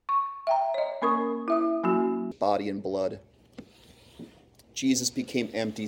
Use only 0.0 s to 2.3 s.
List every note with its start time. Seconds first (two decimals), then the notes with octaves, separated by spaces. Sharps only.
0.09 C#6
0.47 E5 G5 A#5
0.74 C#5 D#5
1.02 A#3 C#4 A#4 C#6 D#6
1.48 E4 E5 D#6
1.84 F#3 A#3 C#4 F#4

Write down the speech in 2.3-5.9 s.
body and blood. Jesus became empty